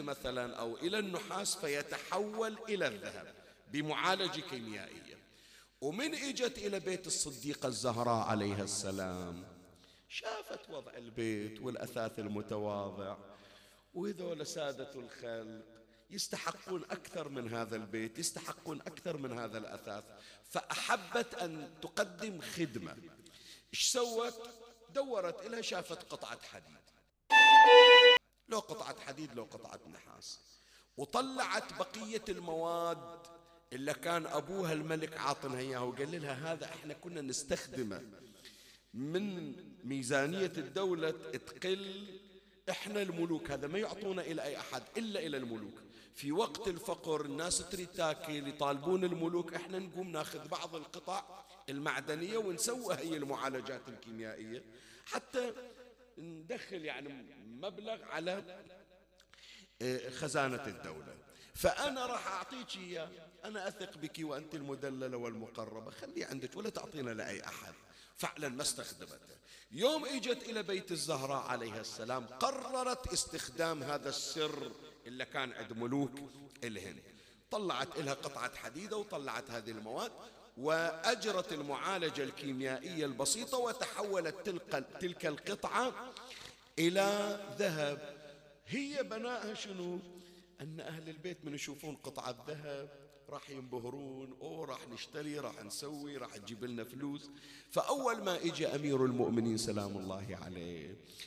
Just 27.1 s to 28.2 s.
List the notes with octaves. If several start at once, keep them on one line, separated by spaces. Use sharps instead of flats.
A5
B4